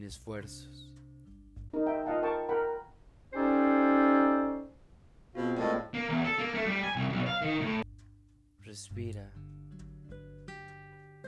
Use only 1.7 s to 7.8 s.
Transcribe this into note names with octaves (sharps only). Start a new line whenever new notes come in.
D#4 A#4
E5 G5
F4 D#5 F5 F#5 A5
A#4 F5 G5 A5 C#6
A#4 F#5 G5 B5
C#4 D#4 G4 A4 C5 D5
B2 C4 F4 F#4 G#4 C5 F5
A2 G#3 A#3 G4 D5 D#5 A5
A#3
E2
A4
A#3
A3
G3
G#5
C2
B1
F5
D#3
A2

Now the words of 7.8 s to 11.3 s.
Respira.